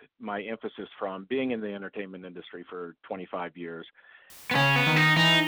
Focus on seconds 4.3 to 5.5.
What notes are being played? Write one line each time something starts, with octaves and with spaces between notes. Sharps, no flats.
B3
C#3 C#4
B3
D#3
D#4
E3 D#4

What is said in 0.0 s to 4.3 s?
my emphasis from being in the entertainment industry for 25 years.